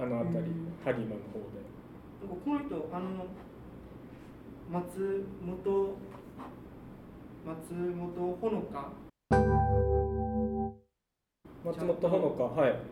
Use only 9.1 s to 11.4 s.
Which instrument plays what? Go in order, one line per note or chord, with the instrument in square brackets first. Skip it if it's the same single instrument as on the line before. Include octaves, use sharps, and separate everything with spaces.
[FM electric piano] D2 G#2 A3 G4 B4 G5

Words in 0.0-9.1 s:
あの辺りうん。播磨の方で。なんかこの人あの松本松本ほのか